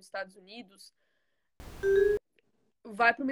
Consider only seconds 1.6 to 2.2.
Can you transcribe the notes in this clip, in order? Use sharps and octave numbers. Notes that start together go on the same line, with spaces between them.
G4
G#4